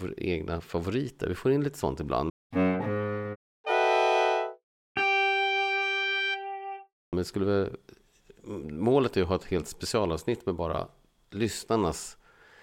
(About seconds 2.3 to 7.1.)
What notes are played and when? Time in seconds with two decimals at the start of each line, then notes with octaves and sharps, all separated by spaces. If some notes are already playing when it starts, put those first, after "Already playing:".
2.53 F#2
2.83 G#2
3.68 F#4 A4 B4 D#5 E5 G5
4.97 G4 G5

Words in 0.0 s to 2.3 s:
egna favoriter. Vi får in lite sånt ibland.